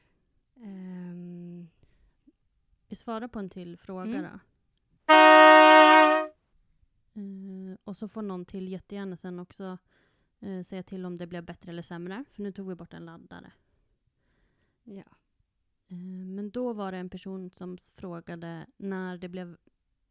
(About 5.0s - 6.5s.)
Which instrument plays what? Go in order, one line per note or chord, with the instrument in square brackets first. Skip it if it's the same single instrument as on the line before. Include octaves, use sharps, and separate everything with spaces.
[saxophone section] D#4 F#4 D#5